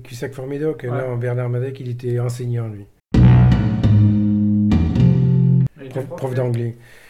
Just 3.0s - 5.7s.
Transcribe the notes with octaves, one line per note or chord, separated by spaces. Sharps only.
B1 F2
A2
G#2
F#1 E2
C3 F3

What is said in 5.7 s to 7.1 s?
Il prof, d'anglais.